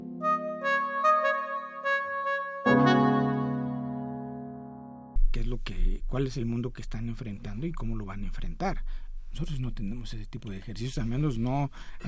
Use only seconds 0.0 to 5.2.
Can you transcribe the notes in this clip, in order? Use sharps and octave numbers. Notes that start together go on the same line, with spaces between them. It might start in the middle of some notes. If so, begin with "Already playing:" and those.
Already playing: F3 G#3 B3
D#5
C#5
D#5
C#5
C#5
C#5
C#3 G#3 B3 C#5
F#4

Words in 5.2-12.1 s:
qué es lo que, cuál es el mundo que están enfrentando y cómo lo van a enfrentar. Nosotros no tenemos ese tipo de ejercicios, al menos no a